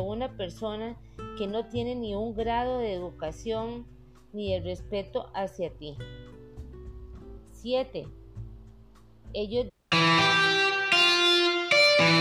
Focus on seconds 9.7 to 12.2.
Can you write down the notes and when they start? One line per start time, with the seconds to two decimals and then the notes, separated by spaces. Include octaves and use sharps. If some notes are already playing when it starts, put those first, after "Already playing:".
9.93 E3
10.18 G4
10.93 F4
11.72 D5
12.00 E3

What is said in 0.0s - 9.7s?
una persona que no tiene ni un grado de educación ni de respeto hacia ti. 7. Ellos